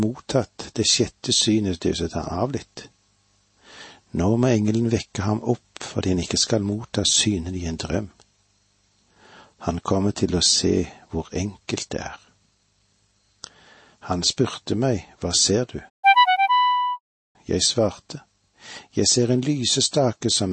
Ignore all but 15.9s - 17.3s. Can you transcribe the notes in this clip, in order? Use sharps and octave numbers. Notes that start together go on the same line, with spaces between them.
G5
B5
F#5
G5
B5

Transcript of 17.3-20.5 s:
Jeg svarte, jeg ser en lysestake som